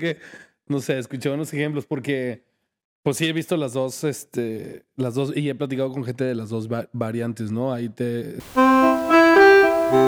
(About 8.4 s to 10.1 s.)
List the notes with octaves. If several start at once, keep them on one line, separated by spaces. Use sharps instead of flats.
C4
E4
E4
G4
E4
C3